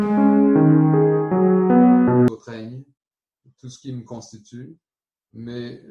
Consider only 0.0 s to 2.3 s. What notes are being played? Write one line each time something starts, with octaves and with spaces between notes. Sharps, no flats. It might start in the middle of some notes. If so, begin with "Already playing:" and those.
Already playing: G#3
C#4
D#3
G#4
F#3
B3
B2